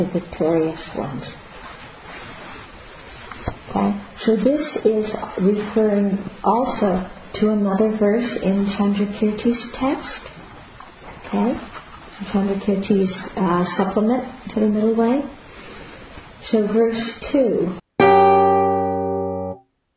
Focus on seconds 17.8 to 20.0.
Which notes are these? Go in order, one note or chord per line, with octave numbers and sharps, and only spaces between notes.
F#2 G4 G5